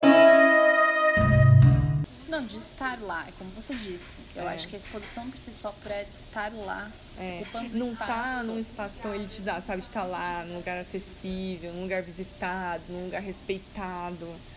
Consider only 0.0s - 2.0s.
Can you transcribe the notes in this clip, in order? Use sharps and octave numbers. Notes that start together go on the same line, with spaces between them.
C#4 E4 D#5
G#2 C3
D3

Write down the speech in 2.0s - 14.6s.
Não, de estar lá, é como você disse. Eu é. acho que a exposição por si só para estar lá, é. ocupando Não espaço. tá num espaço tão elitizado, sabe? De estar lá, num lugar acessível, num lugar visitado, num lugar respeitado,